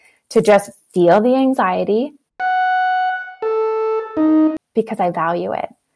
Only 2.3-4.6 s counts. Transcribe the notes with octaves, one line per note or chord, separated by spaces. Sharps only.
F#5
A4
D#4